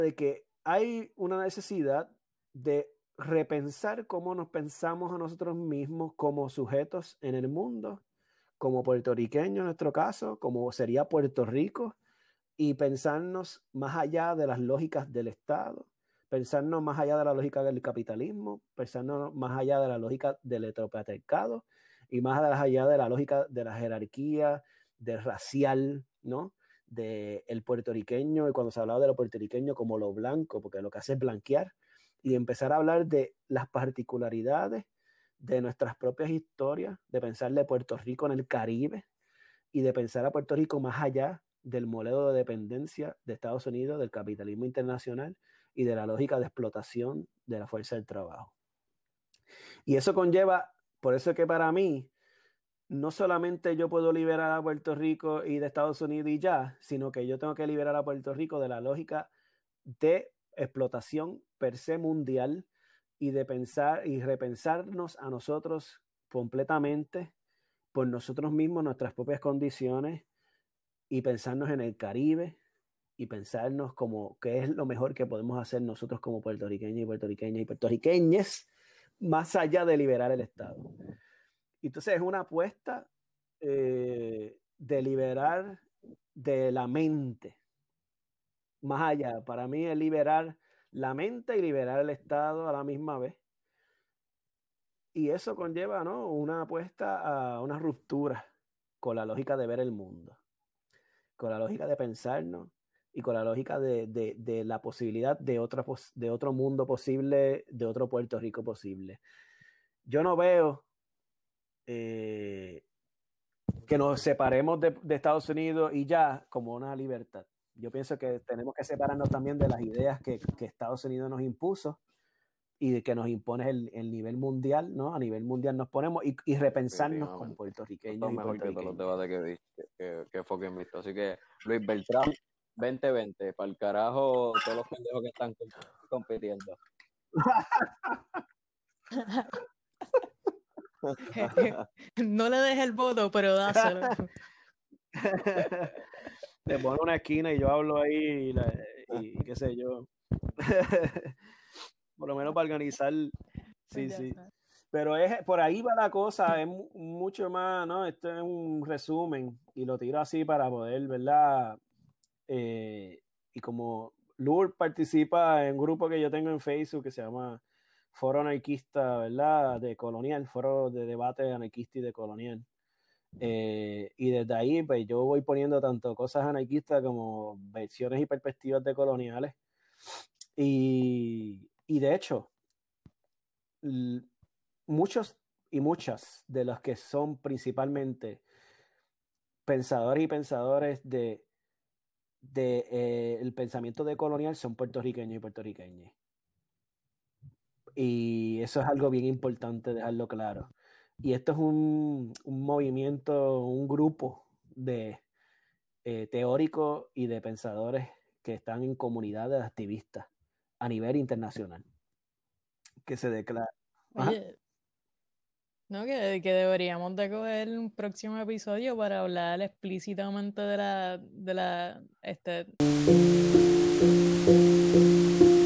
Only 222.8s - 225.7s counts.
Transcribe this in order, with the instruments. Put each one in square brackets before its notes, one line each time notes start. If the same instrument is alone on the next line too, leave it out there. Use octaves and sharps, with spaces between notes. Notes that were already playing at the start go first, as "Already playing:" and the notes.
Already playing: [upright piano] D3
F3
F4
F3
F3
F3
F4